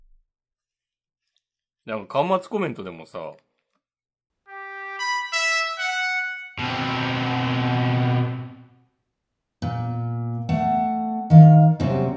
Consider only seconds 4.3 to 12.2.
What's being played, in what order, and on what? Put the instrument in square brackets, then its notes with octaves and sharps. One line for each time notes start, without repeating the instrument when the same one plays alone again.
[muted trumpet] G4
B5
E5
F#5
[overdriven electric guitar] B2 C4
[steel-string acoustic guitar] A#2
A3 F#5
D#3 F5
C3 F#3 G3 C4 C#4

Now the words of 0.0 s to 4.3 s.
なんか、端末コメントでもさ、